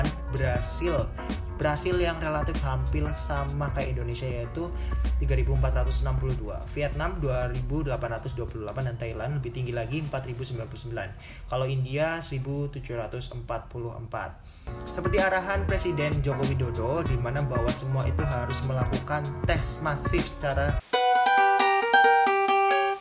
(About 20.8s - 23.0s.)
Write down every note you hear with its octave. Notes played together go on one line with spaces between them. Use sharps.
B4 F#5
B4
G5
G4
G4 A#5
A#4
G5
A#4
G4
G4
C#5